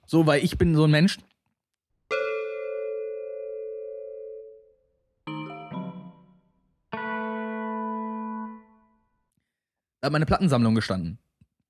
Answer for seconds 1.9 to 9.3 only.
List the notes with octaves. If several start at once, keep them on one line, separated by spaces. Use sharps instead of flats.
A4 C5 C#5
D#3 D#4 A#5 D#6 D7 F#7
G4 F5
D3 F3 F#3 C4 B5
A3 B4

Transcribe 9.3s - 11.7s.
da hat meine Plattensammlung gestanden.